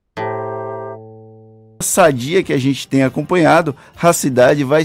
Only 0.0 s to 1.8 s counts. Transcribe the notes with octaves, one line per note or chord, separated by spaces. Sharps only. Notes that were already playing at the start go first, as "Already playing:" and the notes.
A2 G4 C5 E5 A#5